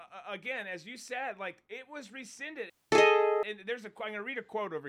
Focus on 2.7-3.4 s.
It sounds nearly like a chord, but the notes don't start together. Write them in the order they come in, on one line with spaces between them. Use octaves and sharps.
A4 G#4 D#5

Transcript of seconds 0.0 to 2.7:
again as you said, like it was rescinded.